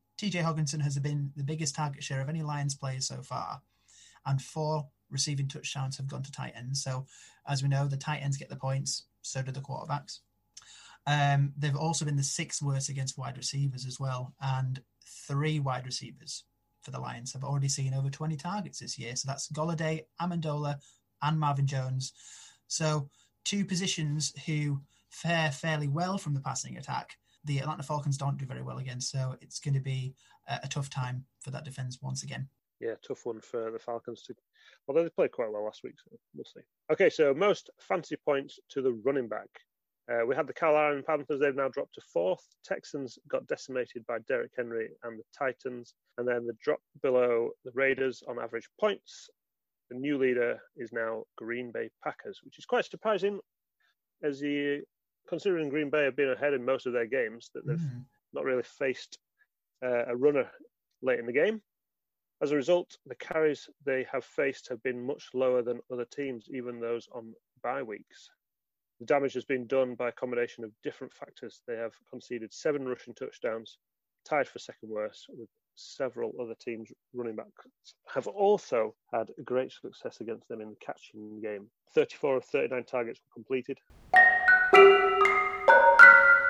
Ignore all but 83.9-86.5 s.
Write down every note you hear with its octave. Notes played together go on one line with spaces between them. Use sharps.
F#5 A#6
F#6
G4 F#5 E6 B6 D7 F7
D#6 C7
C#5 A#5 F#6
F6 F#6 B6